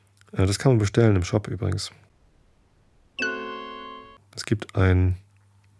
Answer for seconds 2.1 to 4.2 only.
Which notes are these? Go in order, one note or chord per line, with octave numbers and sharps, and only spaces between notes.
A3 C4 F#4 C#5 C6 F#6 E7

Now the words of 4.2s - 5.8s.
Es gibt ein